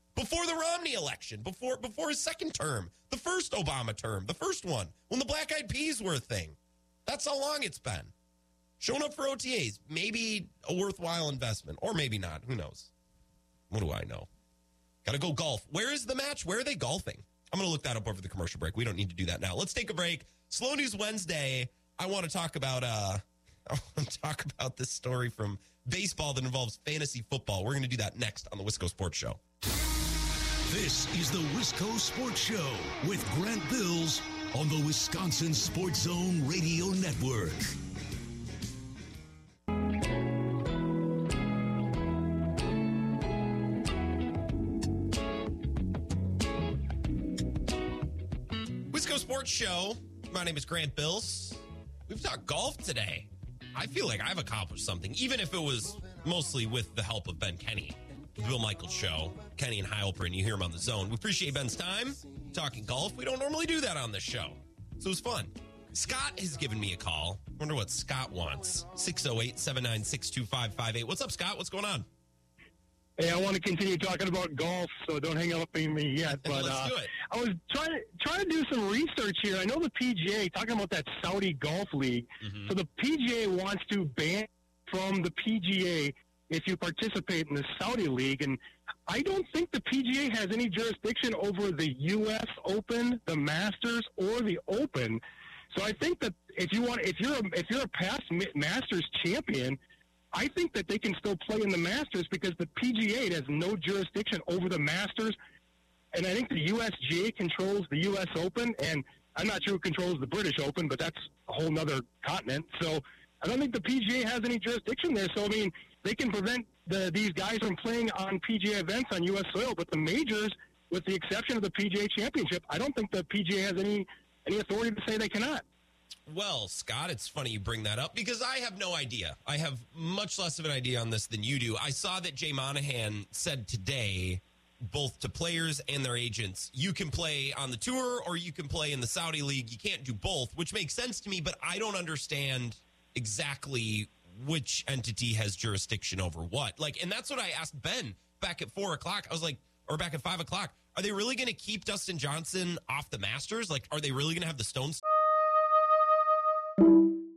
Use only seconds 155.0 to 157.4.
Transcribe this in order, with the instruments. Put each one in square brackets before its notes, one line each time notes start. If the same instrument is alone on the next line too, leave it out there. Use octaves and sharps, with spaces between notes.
[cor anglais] D#5
[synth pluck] G3 E4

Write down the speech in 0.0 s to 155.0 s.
Before the Romney election, before before his second term, the first Obama term, the first one, when the Black Eyed Peas were a thing. That's how long it's been. showing up for OTAs, maybe a worthwhile investment, or maybe not. Who knows? What do I know? Got to go golf. Where is the match? Where are they golfing? I'm going to look that up over the commercial break. We don't need to do that now. Let's take a break. Slow News Wednesday. I want to talk about uh I want to talk about this story from baseball that involves fantasy football. We're going to do that next on the Wisco Sports Show. This is the Wisco Sports Show with Grant Bills on the Wisconsin Sports Zone Radio Network. Sports Show. My name is Grant Bills. We've talked golf today. I feel like I've accomplished something, even if it was mostly with the help of Ben Kenny. The Bill Michaels Show, Kenny and Heilprin. You hear him on the zone. We appreciate Ben's time talking golf. We don't normally do that on this show. So it was fun. Scott has given me a call. Wonder what Scott wants. 608 796 2558. What's up, Scott? What's going on? Hey, I want to continue talking about golf, so don't hang up on me yet. But Let's uh, do it. I was trying to trying to do some research here. I know the PGA talking about that Saudi Golf League. Mm-hmm. So the PGA wants to ban from the PGA if you participate in the Saudi League, and I don't think the PGA has any jurisdiction over the U.S. Open, the Masters, or the Open. So I think that if you want, if you're a, if you're a past Masters champion, I think that they can still play in the Masters because the PGA has no jurisdiction over the Masters, and I think the USGA controls the U.S. Open, and I'm not sure who controls the British Open, but that's a whole other continent. So I don't think the PGA has any jurisdiction there. So I mean, they can prevent the, these guys from playing on PGA events on U.S. soil, but the majors, with the exception of the PGA Championship, I don't think the PGA has any any authority to say they cannot. Well, Scott, it's funny you bring that up because I have no idea. I have much less of an idea on this than you do. I saw that Jay Monahan said today, both to players and their agents, you can play on the tour or you can play in the Saudi League. You can't do both, which makes sense to me, but I don't understand exactly which entity has jurisdiction over what. Like, and that's what I asked Ben back at four o'clock. I was like, or back at five o'clock. Are they really going to keep Dustin Johnson off the Masters? Like, are they really going to have the stones